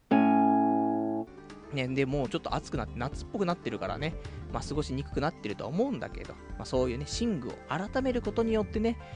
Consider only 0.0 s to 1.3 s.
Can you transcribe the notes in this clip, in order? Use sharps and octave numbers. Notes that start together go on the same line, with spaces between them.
A2 C#4 G#5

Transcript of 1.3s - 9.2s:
ね、で、もうちょっと暑くなって、夏っぽくなってるからね、まあ、過ごしにくくなってるとは思うんだけど、まあ、そういうね、寝具を改めることによってね、